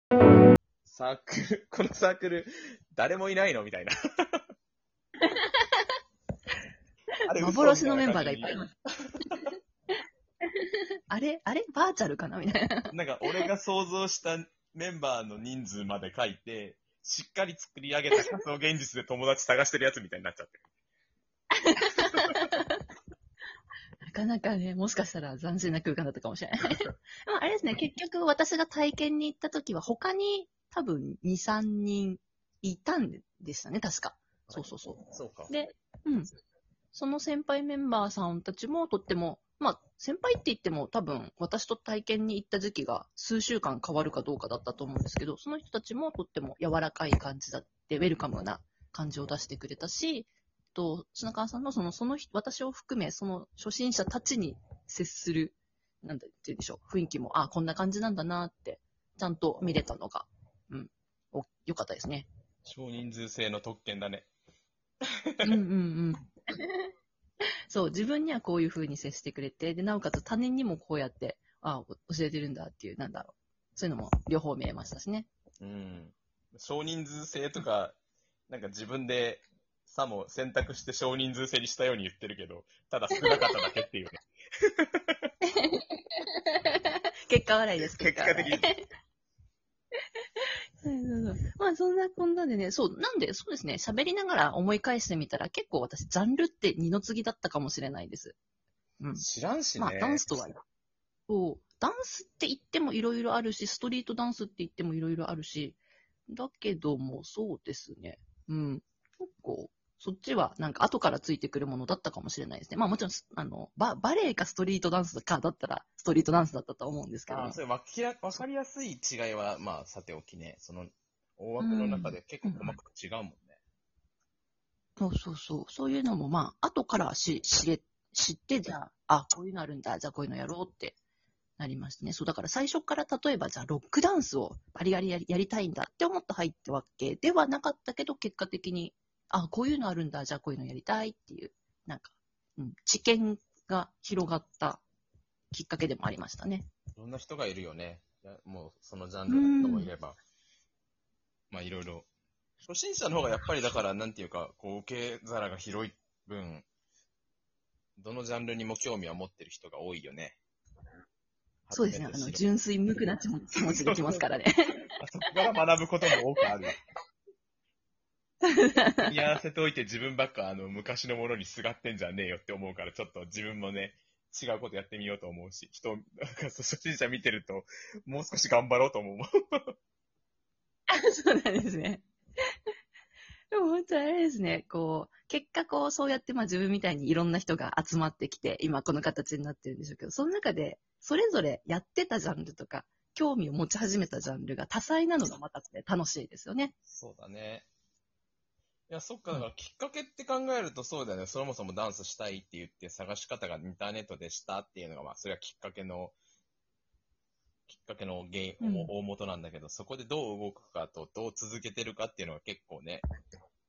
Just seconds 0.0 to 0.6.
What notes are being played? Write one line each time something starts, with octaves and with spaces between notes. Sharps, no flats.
B3
A2 F#3 A3 D4
B3